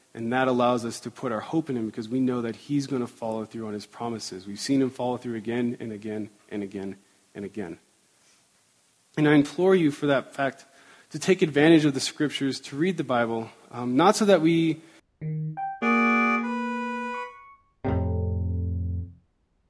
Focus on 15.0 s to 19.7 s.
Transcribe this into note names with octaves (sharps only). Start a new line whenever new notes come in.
D#3
G5
A#3 F#4 G#4 D5
B4
C#6
F2 A2 C3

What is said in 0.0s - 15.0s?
And that allows us to put our hope in him because we know that he's going to follow through on his promises. We've seen him follow through again and again and again and again. And I implore you for that fact to take advantage of the scriptures, to read the Bible, um, not so that we